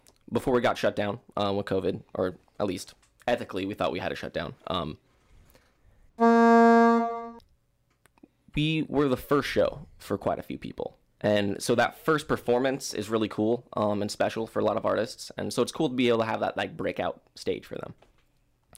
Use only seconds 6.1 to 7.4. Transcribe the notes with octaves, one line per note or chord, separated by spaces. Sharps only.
A#3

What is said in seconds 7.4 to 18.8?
we were the first show for quite a few people. And so that first performance is really cool um, and special for a lot of artists. And so it's cool to be able to have that like breakout stage for them.